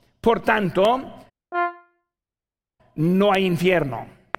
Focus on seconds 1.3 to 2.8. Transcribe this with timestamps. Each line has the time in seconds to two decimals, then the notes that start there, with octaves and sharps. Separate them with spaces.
1.53 F4